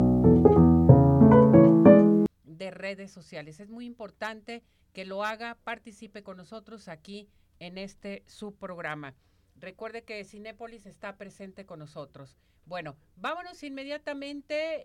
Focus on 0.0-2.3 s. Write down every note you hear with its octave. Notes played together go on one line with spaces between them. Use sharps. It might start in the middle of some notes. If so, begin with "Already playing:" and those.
Already playing: B1
E2 A4
G#4
E2
C#3
A3
B4
E3 C#5
G#3 D5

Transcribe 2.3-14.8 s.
de redes sociales. Es muy importante que lo haga, participe con nosotros aquí en este su programa. Recuerde que Cinépolis está presente con nosotros. Bueno, vámonos inmediatamente.